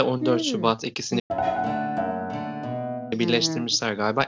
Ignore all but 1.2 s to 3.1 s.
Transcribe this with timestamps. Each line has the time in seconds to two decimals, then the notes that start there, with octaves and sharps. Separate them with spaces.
1.30 F#2 E5
1.38 F#5
1.47 E5
1.56 F#5
1.64 D3 A3 E5
1.97 F#2 E5
2.30 D3 A3
2.63 B2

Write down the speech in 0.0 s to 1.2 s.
14 Hmm. Şubat ikisini